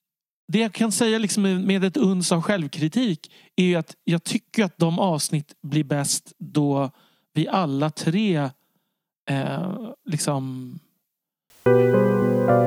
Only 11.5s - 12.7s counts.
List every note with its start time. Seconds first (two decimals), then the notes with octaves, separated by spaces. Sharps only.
11.66 B2 G4 B4
11.93 G3 G#4 C5
12.22 B2
12.48 B2 D5 F5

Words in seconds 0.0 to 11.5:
det jag kan säga liksom med ett uns av självkritik är att jag tycker att de avsnitt blir bäst då vi alla tre eh, liksom